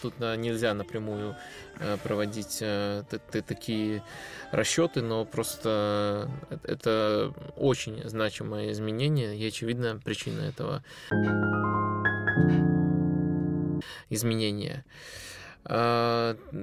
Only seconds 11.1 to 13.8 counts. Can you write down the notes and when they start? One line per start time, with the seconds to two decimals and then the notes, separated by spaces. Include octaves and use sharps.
11.11 G#2 F3 G#3 G6
11.27 F6
11.43 F6
11.53 D#6
11.64 C6
11.74 C6
12.05 G#6
12.27 G#6
12.37 F2 D3 F3